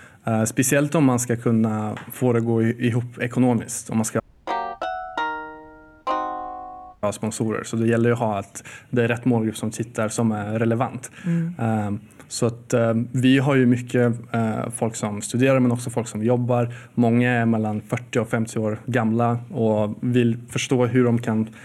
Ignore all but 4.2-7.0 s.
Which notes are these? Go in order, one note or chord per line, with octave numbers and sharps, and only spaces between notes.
F#3 A#3 G4
E5 F#5
D#3 A#4
C4 D#4 F#4